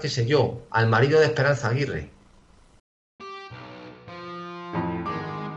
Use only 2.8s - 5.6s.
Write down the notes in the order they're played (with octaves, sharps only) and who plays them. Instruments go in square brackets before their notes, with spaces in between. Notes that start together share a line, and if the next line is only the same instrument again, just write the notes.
[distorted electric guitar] G4
B1
F3
[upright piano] F2 A2
[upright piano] G#1 D6 [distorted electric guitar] G#3